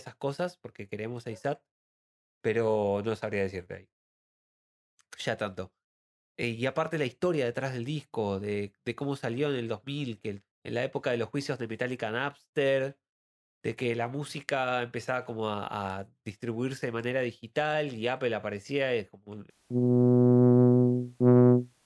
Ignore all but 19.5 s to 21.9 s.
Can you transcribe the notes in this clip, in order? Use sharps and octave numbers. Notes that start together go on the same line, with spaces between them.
B2
B2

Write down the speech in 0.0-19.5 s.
esas cosas, porque queremos a Isat, pero no sabría decirte ahí. Ya tanto. Eh, y aparte la historia detrás del disco, de, cómo salió en el 2000, que en la época de los juicios de Metallica Napster, de que la música empezaba como a, distribuirse de manera digital y Apple aparecía como,